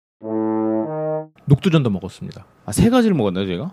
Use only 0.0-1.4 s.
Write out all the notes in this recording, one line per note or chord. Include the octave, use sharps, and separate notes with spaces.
A2
D#3